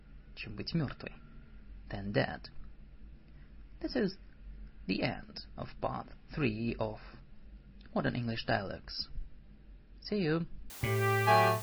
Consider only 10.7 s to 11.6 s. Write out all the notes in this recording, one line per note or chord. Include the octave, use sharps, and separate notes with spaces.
A2 G4
F#3 A3 G#5